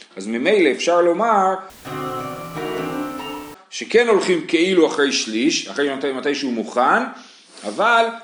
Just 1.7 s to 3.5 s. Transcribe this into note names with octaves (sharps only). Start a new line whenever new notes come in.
B2 D3 C4 F#4
E2 D5
E3 A3 D#4 F#4 A#4
C4 D4
A4 A#5